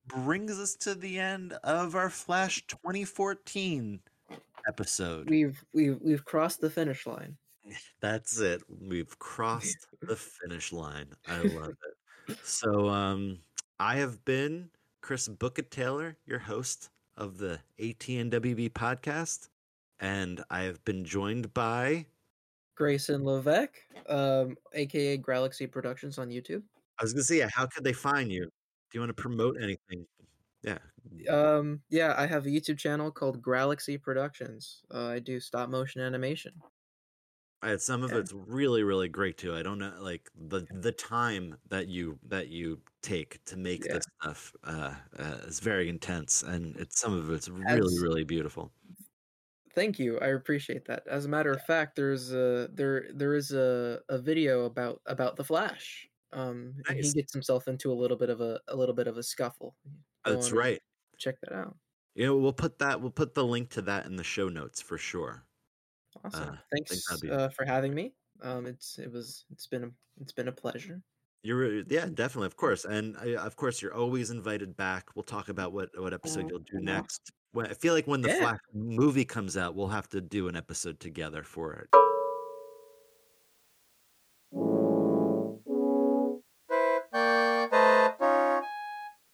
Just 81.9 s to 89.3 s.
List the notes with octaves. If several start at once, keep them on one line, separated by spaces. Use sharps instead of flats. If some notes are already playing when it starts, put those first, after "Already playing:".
A4 A#4 C#5 B5 D6
A2 E3 F3 G3 G#3 C#4
B3 C#4 G#4
E4 B4 C5
A#3 D5 G5 C#6 G6
A3 B4 C5 D#5 A5 A#5
C#4 D#4 F4 C#5
G#5